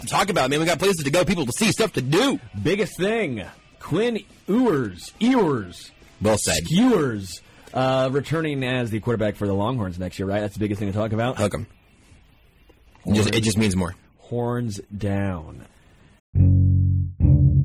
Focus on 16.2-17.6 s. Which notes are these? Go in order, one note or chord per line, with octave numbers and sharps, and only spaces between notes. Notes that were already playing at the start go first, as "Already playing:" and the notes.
F#1 F#2
F1 C#2 D3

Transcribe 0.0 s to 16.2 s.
to talk about, man. We got places to go, people to see, stuff to do. Biggest thing, Quinn Ewers, Ewers, Well said. Skewers, uh, returning as the quarterback for the Longhorns next year, right? That's the biggest thing to talk about. Hook 'em. It just, it just means more. Horns down.